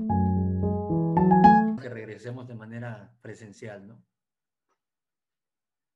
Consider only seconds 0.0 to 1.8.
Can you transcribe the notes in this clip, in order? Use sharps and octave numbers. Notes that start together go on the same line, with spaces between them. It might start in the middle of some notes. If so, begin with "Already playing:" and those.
Already playing: A3
F#2 G#5
G#3
G#3
E3
F#3 A5
G#5
A3 G#5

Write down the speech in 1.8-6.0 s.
que regresemos de manera presencial, ¿no?